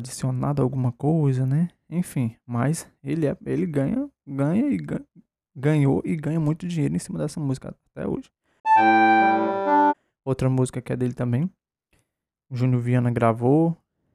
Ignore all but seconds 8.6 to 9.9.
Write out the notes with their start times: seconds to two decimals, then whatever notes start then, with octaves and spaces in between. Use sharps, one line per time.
8.66 A5
8.76 A2 G5
9.20 G3
9.66 D4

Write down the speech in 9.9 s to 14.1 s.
Outra música que é dele também, Júnior Viana gravou,